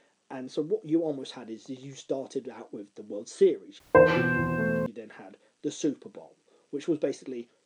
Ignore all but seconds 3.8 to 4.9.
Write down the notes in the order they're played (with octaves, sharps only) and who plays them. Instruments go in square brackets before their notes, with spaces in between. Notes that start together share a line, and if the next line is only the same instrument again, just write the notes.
[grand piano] E2 [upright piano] C5
[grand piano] B2
E2
A3